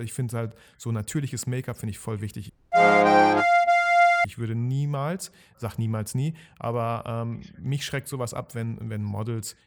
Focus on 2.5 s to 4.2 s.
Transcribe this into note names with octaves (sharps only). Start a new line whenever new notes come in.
G#2 F3 G#3 F5
G5
F5
F5